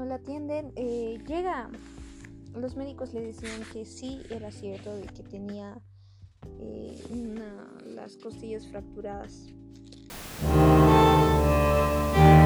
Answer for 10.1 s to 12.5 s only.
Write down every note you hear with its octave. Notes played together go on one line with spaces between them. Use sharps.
D2 C3 D#3
A4
D2 D3
D#2 D3 G4